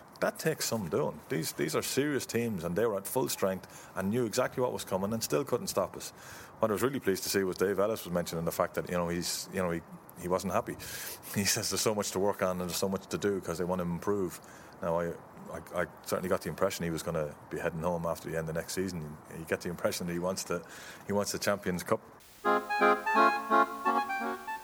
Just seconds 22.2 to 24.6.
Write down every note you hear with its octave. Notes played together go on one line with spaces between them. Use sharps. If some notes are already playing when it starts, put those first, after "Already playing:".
G#3 C4 F4 G#4
G#5
G#3 C4 F4 G#4 G5
A5
A3 C#4 F4 G#5
A3 C#4 F4
A#3 C#4 F#4 A5
G#5
G5
A#3 C#4 F#4
A5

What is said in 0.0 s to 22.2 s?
That takes some doing. These these are serious teams, and they were at full strength and knew exactly what was coming, and still couldn't stop us. What I was really pleased to see was Dave Ellis was mentioning the fact that you know he's you know he he wasn't happy. He says there's so much to work on and there's so much to do because they want to improve. Now, I, I, I, certainly got the impression he was going to be heading home after the end of next season. You get the impression that he wants to, he wants the Champions Cup